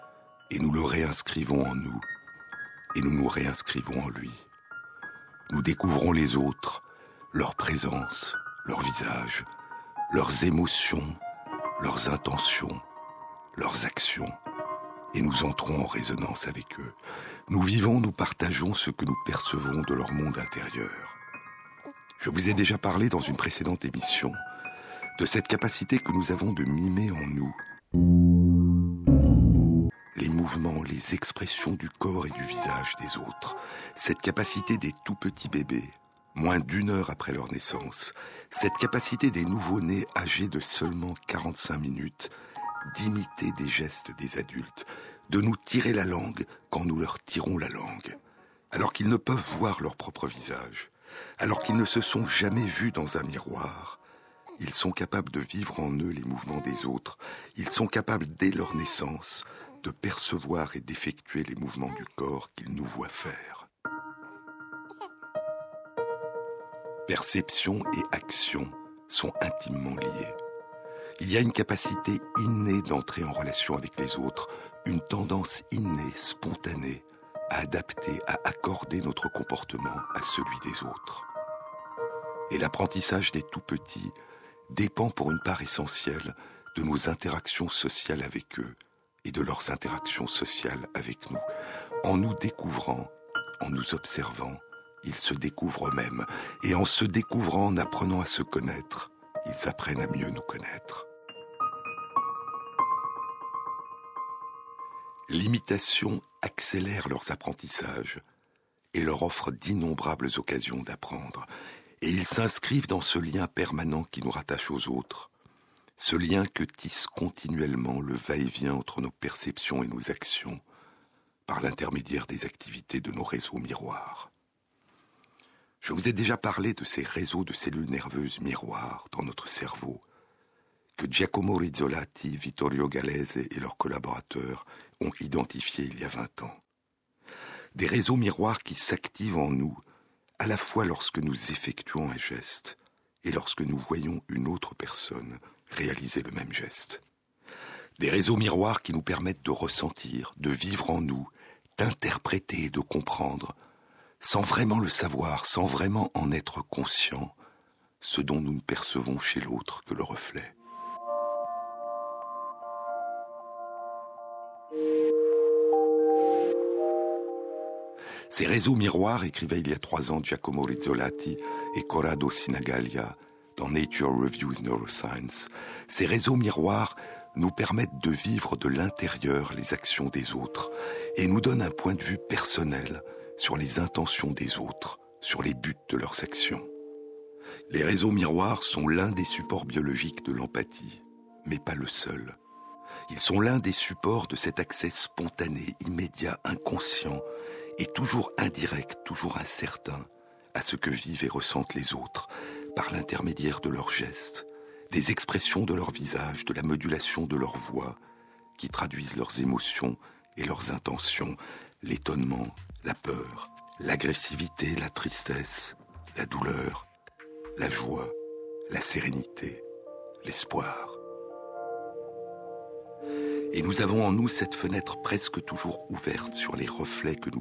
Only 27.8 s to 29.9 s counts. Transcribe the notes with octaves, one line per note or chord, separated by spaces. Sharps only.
F2
C#2 C4 C#4
A#1 D#2
E2